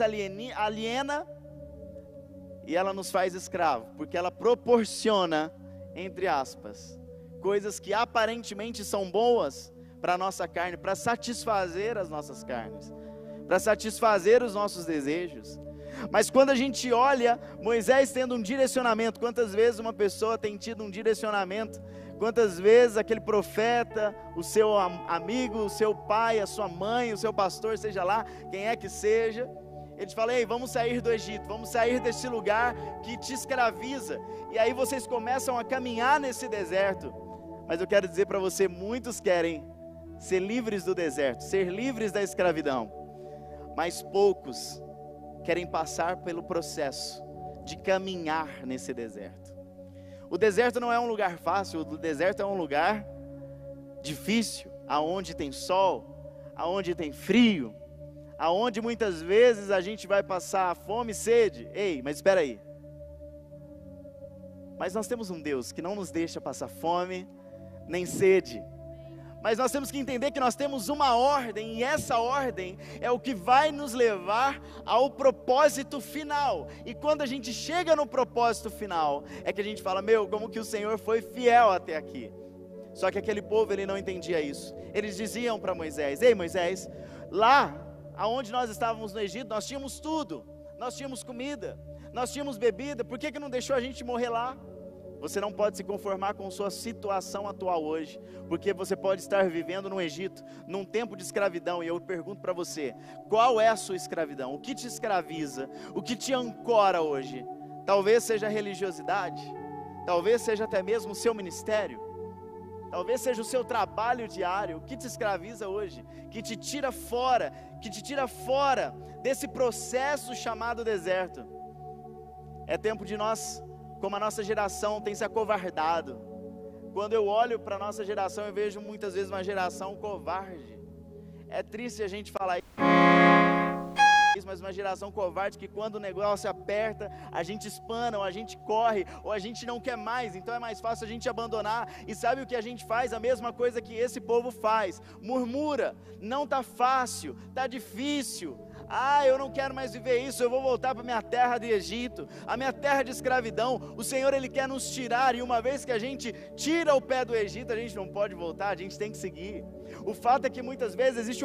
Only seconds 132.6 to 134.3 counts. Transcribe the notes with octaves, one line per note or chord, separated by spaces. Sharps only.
F3 G#3 C#4
G#5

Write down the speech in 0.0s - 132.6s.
aliena, e ela nos faz escravo, porque ela proporciona, entre aspas, coisas que aparentemente são boas para a nossa carne, para satisfazer as nossas carnes, para satisfazer os nossos desejos. Mas quando a gente olha Moisés tendo um direcionamento, quantas vezes uma pessoa tem tido um direcionamento, quantas vezes aquele profeta, o seu amigo, o seu pai, a sua mãe, o seu pastor, seja lá quem é que seja, eles falam: Ei, vamos sair do Egito, vamos sair desse lugar que te escraviza. E aí vocês começam a caminhar nesse deserto. Mas eu quero dizer para você: muitos querem ser livres do deserto, ser livres da escravidão. Mas poucos querem passar pelo processo de caminhar nesse deserto. O deserto não é um lugar fácil, o deserto é um lugar difícil, aonde tem sol, aonde tem frio, aonde muitas vezes a gente vai passar fome e sede. Ei, mas espera aí. Mas nós temos um Deus que não nos deixa passar fome nem sede. Mas nós temos que entender que nós temos uma ordem, e essa ordem é o que vai nos levar ao propósito final. E quando a gente chega no propósito final, é que a gente fala: Meu, como que o Senhor foi fiel até aqui. Só que aquele povo ele não entendia isso. Eles diziam para Moisés: Ei Moisés, lá aonde nós estávamos no Egito, nós tínhamos tudo. Nós tínhamos comida, nós tínhamos bebida, por que, que não deixou a gente morrer lá? Você não pode se conformar com sua situação atual hoje, porque você pode estar vivendo no Egito, num tempo de escravidão, e eu pergunto para você: qual é a sua escravidão? O que te escraviza? O que te ancora hoje? Talvez seja a religiosidade, talvez seja até mesmo o seu ministério, talvez seja o seu trabalho diário, o que te escraviza hoje, que te tira fora, que te tira fora desse processo chamado deserto. É tempo de nós como a nossa geração tem se acovardado. Quando eu olho para a nossa geração, eu vejo muitas vezes uma geração covarde. É triste a gente falar